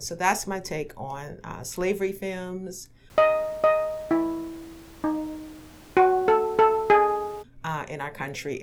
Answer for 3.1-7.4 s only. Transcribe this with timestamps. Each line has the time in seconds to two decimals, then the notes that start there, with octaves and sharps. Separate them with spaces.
3.18 D#5
3.64 D#5
4.11 E4
5.04 D#4
5.97 F#4
6.28 A4
6.59 A4
6.90 G#4